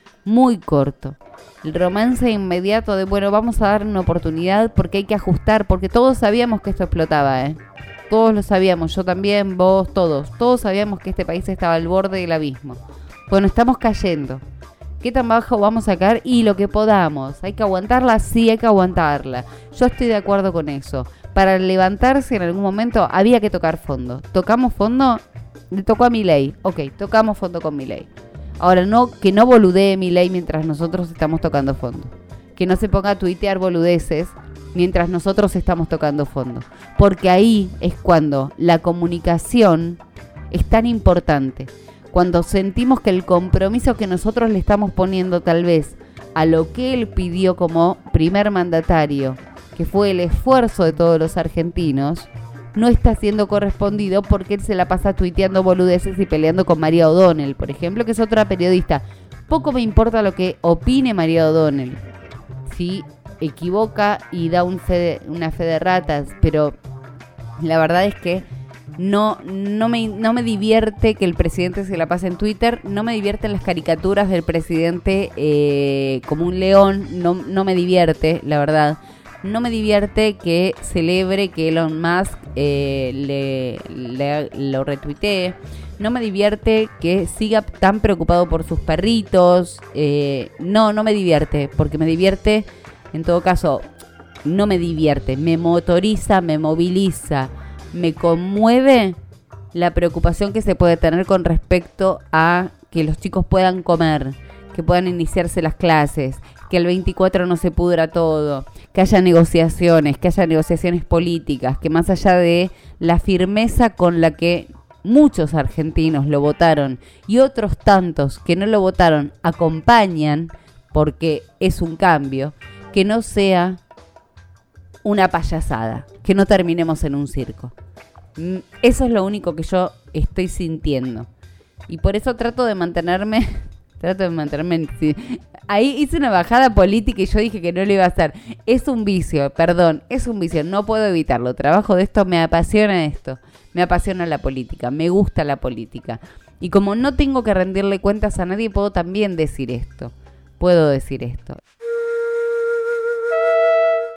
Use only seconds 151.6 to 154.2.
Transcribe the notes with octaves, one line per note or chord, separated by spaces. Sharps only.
A#4
E5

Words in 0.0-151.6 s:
muy corto. El romance inmediato de, bueno, vamos a dar una oportunidad porque hay que ajustar, porque todos sabíamos que esto explotaba, ¿eh? Todos lo sabíamos, yo también, vos, todos. Todos sabíamos que este país estaba al borde del abismo. Bueno, estamos cayendo. ¿Qué tan bajo vamos a sacar? Y lo que podamos. ¿Hay que aguantarla? Sí, hay que aguantarla. Yo estoy de acuerdo con eso. Para levantarse en algún momento había que tocar fondo. ¿Tocamos fondo? Le tocó a mi ley. Ok, tocamos fondo con mi ley. Ahora, no, que no boludee mi ley mientras nosotros estamos tocando fondo. Que no se ponga a tuitear boludeces mientras nosotros estamos tocando fondo. Porque ahí es cuando la comunicación es tan importante. Cuando sentimos que el compromiso que nosotros le estamos poniendo tal vez a lo que él pidió como primer mandatario, que fue el esfuerzo de todos los argentinos, no está siendo correspondido porque él se la pasa tuiteando boludeces y peleando con María O'Donnell, por ejemplo, que es otra periodista. Poco me importa lo que opine María O'Donnell. Si equivoca y da un una fe de ratas, pero la verdad es que no, no, me, no me divierte que el presidente se la pase en Twitter, no me divierten las caricaturas del presidente eh, como un león, no, no me divierte, la verdad no me divierte que celebre que Elon Musk eh, le, lo retuitee. No me divierte que siga tan preocupado por sus perritos. Eh, no, no me divierte, porque me divierte, en todo caso, no me divierte, me motoriza, me moviliza, me conmueve la preocupación que se puede tener con respecto a que los chicos puedan comer, que puedan iniciarse las clases, que el 24 no se pudra todo, que haya negociaciones, que haya negociaciones políticas, que más allá de la firmeza con la que muchos argentinos lo votaron y otros tantos que no lo votaron acompañan porque es un cambio, que no sea una payasada, que no terminemos en un circo. Mm, eso es lo único que yo estoy sintiendo. Y por eso trato de mantenerme Trato de mantenerme. Ahí hice una bajada política y yo dije que no lo iba a hacer. Es un vicio, perdón, es un vicio, no puedo evitarlo. Trabajo de esto, me apasiona esto. Me apasiona la política, me gusta la política. Y como no tengo que rendirle cuentas a nadie, puedo también decir esto. Puedo decir esto.